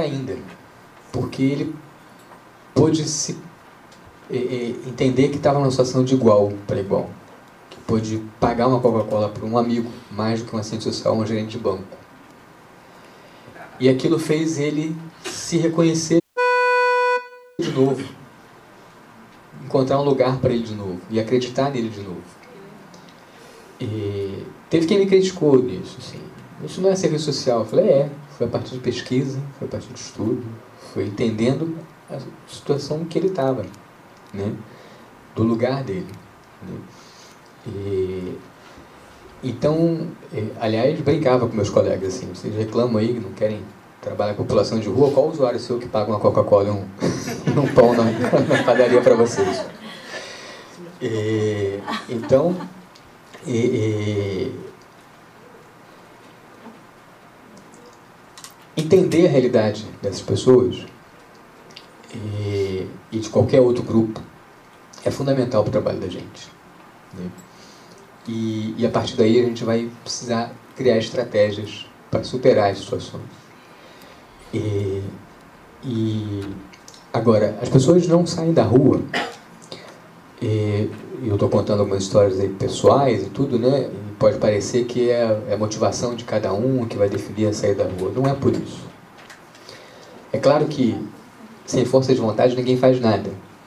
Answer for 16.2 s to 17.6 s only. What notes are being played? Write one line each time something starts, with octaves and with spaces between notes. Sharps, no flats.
B4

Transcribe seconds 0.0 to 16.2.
ainda. Porque ele pôde se, entender que estava numa situação de igual para igual pôde pagar uma Coca-Cola para um amigo, mais do que um assistente social, um gerente de banco. E aquilo fez ele se reconhecer